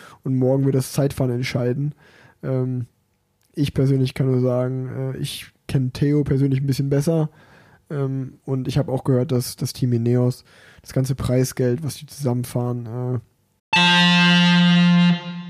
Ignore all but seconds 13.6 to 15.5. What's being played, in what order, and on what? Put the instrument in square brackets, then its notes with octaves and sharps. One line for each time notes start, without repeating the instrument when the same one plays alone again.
[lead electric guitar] F3 A5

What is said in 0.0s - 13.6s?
Und morgen wird das Zeitfahren entscheiden. Ähm, ich persönlich kann nur sagen, äh, ich kenne Theo persönlich ein bisschen besser. Ähm, und ich habe auch gehört, dass das Team Ineos das ganze Preisgeld, was die zusammenfahren, äh,